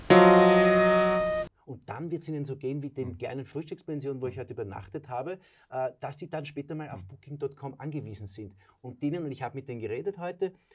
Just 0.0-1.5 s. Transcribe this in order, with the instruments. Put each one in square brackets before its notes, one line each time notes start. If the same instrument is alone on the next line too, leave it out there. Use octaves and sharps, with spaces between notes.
[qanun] F3 [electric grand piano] F#3 [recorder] D#5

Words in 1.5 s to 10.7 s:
Und dann wird es ihnen so gehen wie den hm. kleinen Frühstückspensionen, wo ich heute übernachtet habe, äh, dass sie dann später mal auf hm. Booking.com angewiesen sind. Und denen, und ich habe mit denen geredet heute,